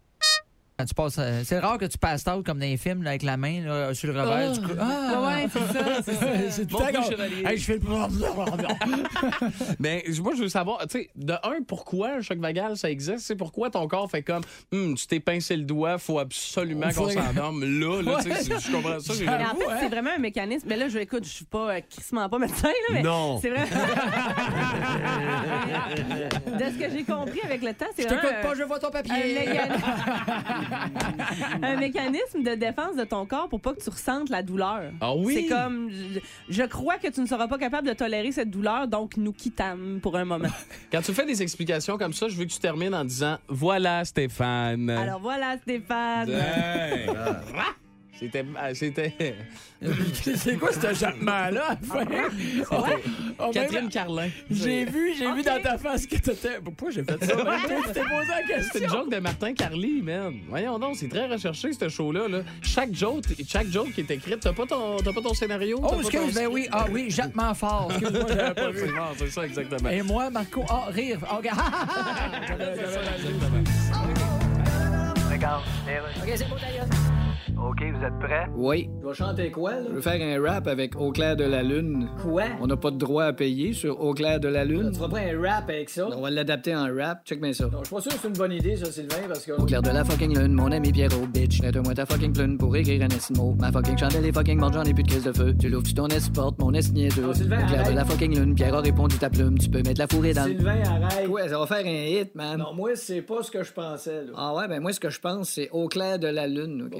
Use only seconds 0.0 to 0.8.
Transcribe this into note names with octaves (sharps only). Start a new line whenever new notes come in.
D#5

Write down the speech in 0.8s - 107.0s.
quand tu passes. euh, C'est rare que tu passes out comme dans les films là, avec la main là, sur le revers. Ah. du Ouais, Ah, ouais, c'est ça, c'est tout chevalier. Hey, je fais le. Ben, moi, je veux savoir, tu sais, de un, pourquoi un choc vagal, ça existe? C'est pourquoi ton corps fait comme, Hum, tu t'es pincé le doigt, faut absolument qu'on s'endorme là, là, tu sais, c'est- je comprends ça. Mais en fait, c'est vraiment un mécanisme. Mais là, je écoute, je suis pas euh, crissement pas médecin, là, mais Non. c'est vrai. de ce que j'ai compris avec le temps, c'est Je t'écoute un- pas, je vois ton un, papier. mécani- un mécanisme de défense de ton corps pour pas que tu ressentes la douleur. Ah oui? C'est comme, je, je crois que tu ne seras pas capable de tolérer cette douleur, donc nous quittons pour un moment. Quand tu fais des explications comme ça, je veux que tu termines en disant, voilà, Stéphane. Alors voilà, Stéphane. C'était. C'était. c'est quoi ce jappement-là? Oh, ben, Catherine Carlin. J'ai vu, j'ai vu dans ta face que t'étais. Pourquoi j'ai fait ça? La C'est une joke de Martin Carly, man. Voyons donc, c'est très recherché, ce show-là. Là. Chaque, joke, chaque joke qui est écrite, t'as pas ton, t'as pas ton scénario? Oh, excuse, ton- ben oui. Ah oui, fort. Excuse-moi, j'avais pas vu. C'est bon, ça, exactement. Et moi, Marco, ah, rire. Ah, regarde. OK, c'est beau d'ailleurs. OK, vous êtes prêts? Oui. Je vais chanter quoi, là? Je veux faire un rap avec Au clair de la lune. Quoi? On n'a pas de droit à payer sur Au clair de la lune. Tu feras pas un rap avec ça? On va l'adapter en rap. Check bien ça. Non, je suis pas sûr que c'est une bonne idée, ça, Sylvain, parce que... Au clair de la fucking lune, mon ami Pierrot, bitch. Mets-moi ta fucking plume pour écrire un estimo. Ma fucking chandelle est fucking morte, j'en ai plus de crise de feu. Tu l'ouvres, tu ton porte, mon est Sylvain, Au clair de arrête. la fucking lune, Pierre a répondu ta plume. Tu peux mettre la fourrée dans. Sylvain, arrête. Ouais, ça va faire un hit, man. Non, moi, c'est pas ce que je pensais, là. Ah ouais, ben moi, ce que je pense, c'est Au clair de la lune, OK?